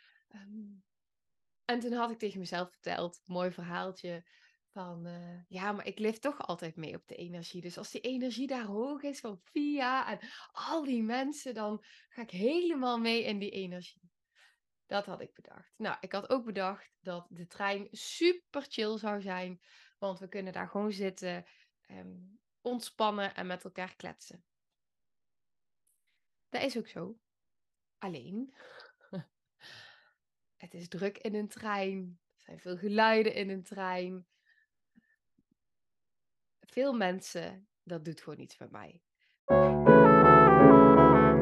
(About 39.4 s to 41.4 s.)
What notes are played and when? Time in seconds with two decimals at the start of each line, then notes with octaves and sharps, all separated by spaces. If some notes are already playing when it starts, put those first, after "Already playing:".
39.49 D2 C#5
39.86 C#3 E3 A3 C#4 B4
40.05 A4
40.22 D2 A4
40.47 G4
40.59 C#3 E3 A3 C#4
40.71 E4
40.96 D2 E4
41.14 A3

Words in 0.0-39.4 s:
Ehm, en toen had ik tegen mezelf verteld, mooi verhaaltje, van uh, ja, maar ik leef toch altijd mee op de energie. Dus als die energie daar hoog is van Via en al die mensen, dan ga ik helemaal mee in die energie. Dat had ik bedacht. Nou, ik had ook bedacht dat de trein super chill zou zijn, want we kunnen daar gewoon zitten. Um, ontspannen en met elkaar kletsen. Dat is ook zo. Alleen, het is druk in een trein. Er zijn veel geluiden in een trein. Veel mensen, dat doet gewoon niets met mij.